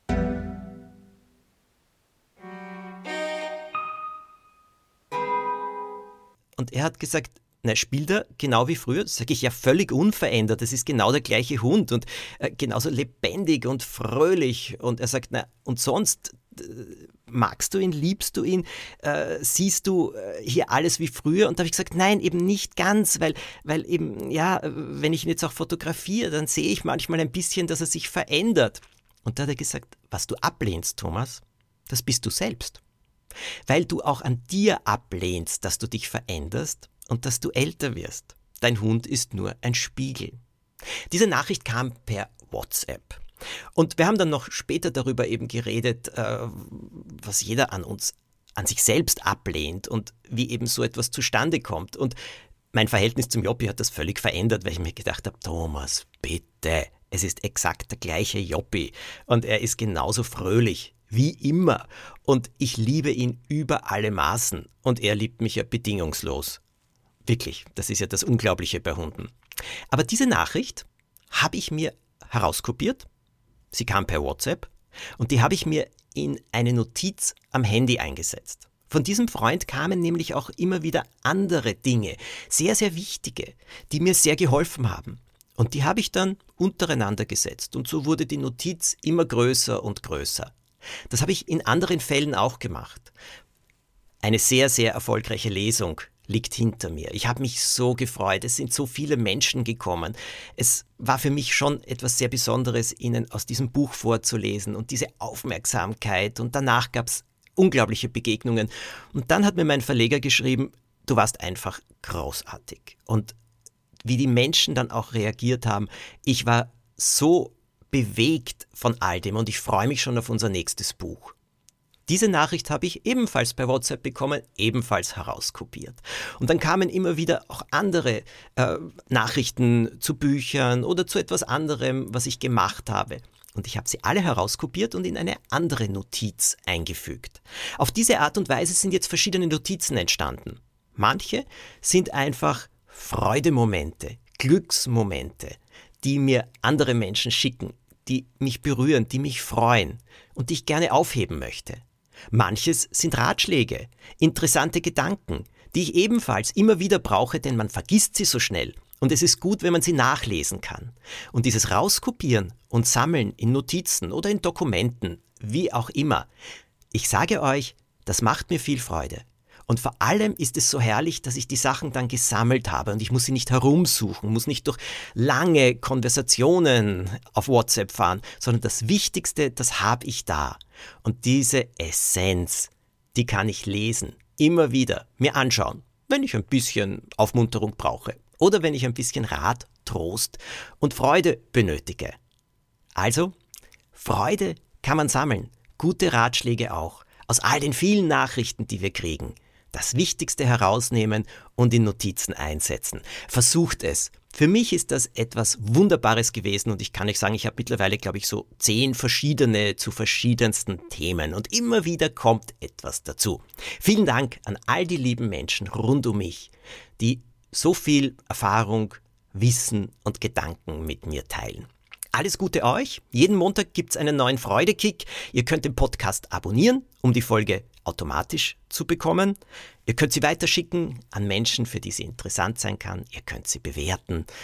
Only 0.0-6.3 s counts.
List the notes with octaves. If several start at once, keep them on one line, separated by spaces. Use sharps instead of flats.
A1 F2 G3 B3 E5 F#5
F#3 G3 F#4
D#4 F#4 D#5 F#5 G5
D#6
G3 G#3 C4 G#4 B4